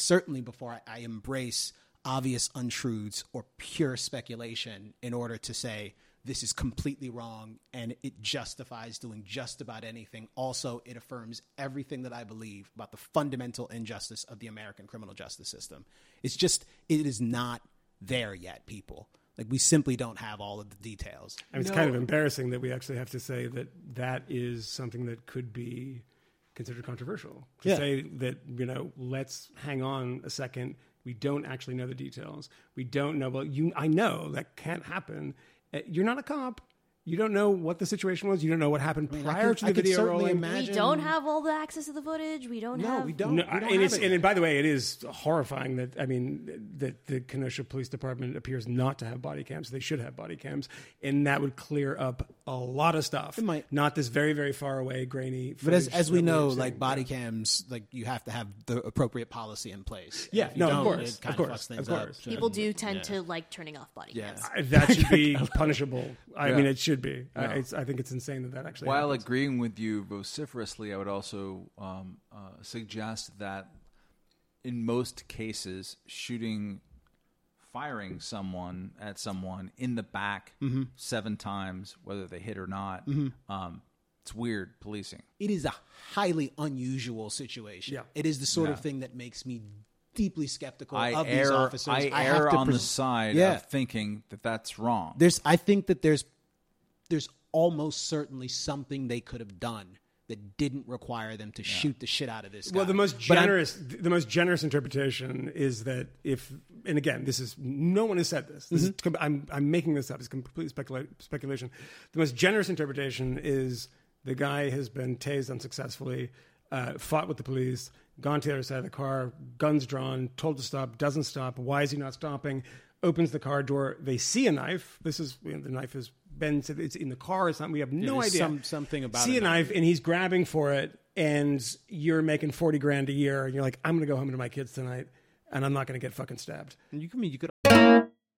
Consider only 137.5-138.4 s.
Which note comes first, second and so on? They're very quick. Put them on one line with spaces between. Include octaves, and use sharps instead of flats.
C#4 A#3 E4